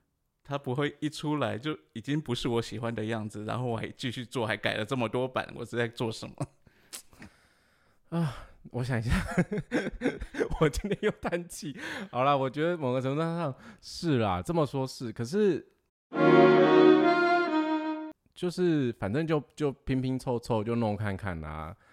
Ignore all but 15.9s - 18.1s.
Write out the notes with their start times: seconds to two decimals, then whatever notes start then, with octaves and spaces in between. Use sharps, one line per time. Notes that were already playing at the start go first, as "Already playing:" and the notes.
16.14 D#3 F#3 A#3 C#4 F4
16.59 D#4 F#4
17.04 F4
17.48 D#4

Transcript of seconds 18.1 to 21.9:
就是反正就就拼拼凑凑就弄看看啊，